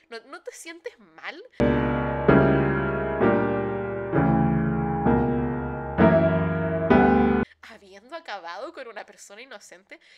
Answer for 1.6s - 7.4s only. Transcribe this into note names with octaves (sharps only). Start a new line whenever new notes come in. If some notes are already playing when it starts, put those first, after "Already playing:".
Already playing: C#2 B2 A#3 D4
C#2 C#3 G3 A#3 E4
A#2 G3 A#3 D4 G4
D2 C#3 E3
C#2 B2 A#3
F#2 E3 A#3 E4 A#4
D2 D3 G3 B3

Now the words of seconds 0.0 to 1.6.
¿No, ¿No te sientes mal